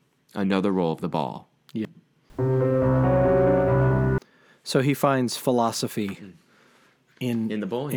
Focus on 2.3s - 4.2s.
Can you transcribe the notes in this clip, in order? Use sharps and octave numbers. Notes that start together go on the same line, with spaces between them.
C3
C4
C2
F#3
C3
D4
C2
G3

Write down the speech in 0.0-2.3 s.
another roll of the ball. Yeah.